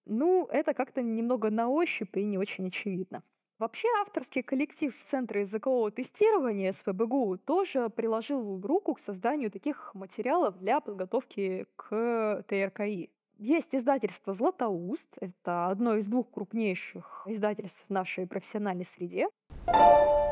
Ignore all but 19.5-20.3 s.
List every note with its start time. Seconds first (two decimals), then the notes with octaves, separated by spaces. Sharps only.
19.68 F5
19.74 A5
19.79 D5